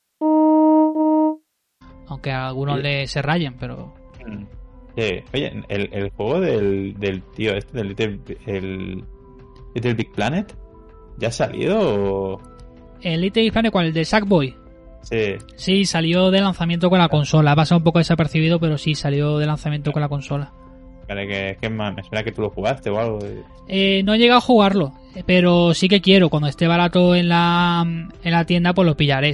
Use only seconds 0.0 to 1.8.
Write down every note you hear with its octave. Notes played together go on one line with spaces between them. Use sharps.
D#4
D#4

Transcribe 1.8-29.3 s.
Aunque a algunos Sí. le se rayen, pero... Mm. Sí, oye, el, el juego del, del tío este, del Little, el Little Big Planet, ¿ya ha salido o...? El Little Big Planet, ¿cuál? El de Sackboy. Sí, Sí, salió de lanzamiento con la consola. Ha pasado un poco desapercibido, pero sí, salió de lanzamiento con la consola. Vale, que, tú lo jugaste o algo. Eh, no he llegado a jugarlo. Pero sí que quiero, cuando esté barato en la, en la tienda, pues lo pillaré.